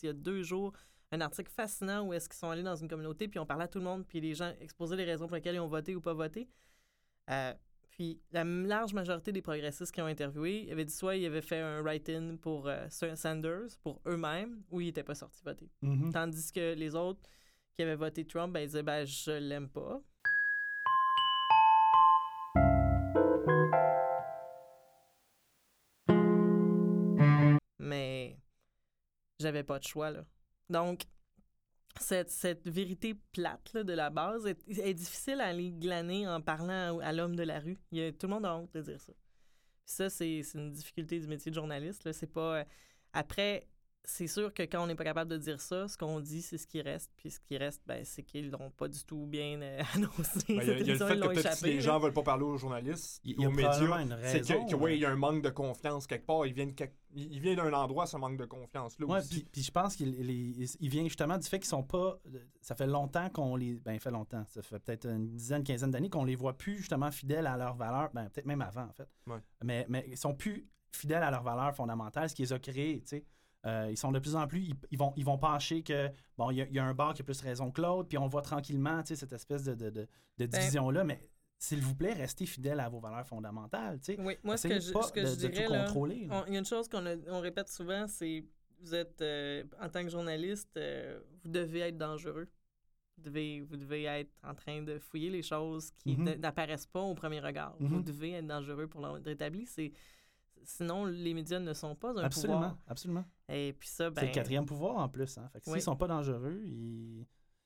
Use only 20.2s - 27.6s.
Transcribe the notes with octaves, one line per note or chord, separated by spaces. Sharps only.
G#6
C6
F#7
A5
C6
C2 F#2 C#4 E5 F5
D#4 E4 A4 B4 C5
D#3 F#4 B4 C6 G#6
C5 E5 F5 G5 A5
F3 G#3
D3